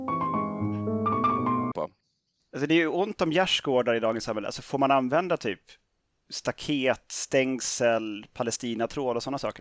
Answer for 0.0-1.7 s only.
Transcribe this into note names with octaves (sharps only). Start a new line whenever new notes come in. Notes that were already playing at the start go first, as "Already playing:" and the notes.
Already playing: C4
E3 C#6
C6
G#3 C#6
G#2
A3
D6
B2 C#6
D6
C#6
B2
C6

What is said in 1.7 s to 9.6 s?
på. Alltså det är ju ont om gärdsgårdar i dagens samhälle. Alltså får man använda typ staket, stängsel, palestinatråd och sådana saker?